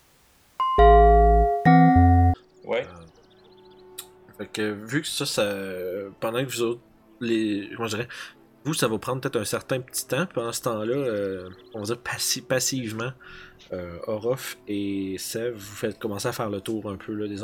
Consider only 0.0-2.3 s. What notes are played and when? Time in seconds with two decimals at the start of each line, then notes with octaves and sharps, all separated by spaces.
0.60 C6
0.78 A1 G#4 F5
1.65 E3 C4 F#5 A#6
1.96 F2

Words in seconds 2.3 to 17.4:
Ouais. Fait que, vu que ça, ça. Pendant que vous autres. Les. Comment je dirais. Vous, ça va prendre peut-être un certain petit temps. Pendant ce temps-là, euh, on va dire passi- passivement, euh, Orof et Sev, vous faites commencer à faire le tour un peu là, des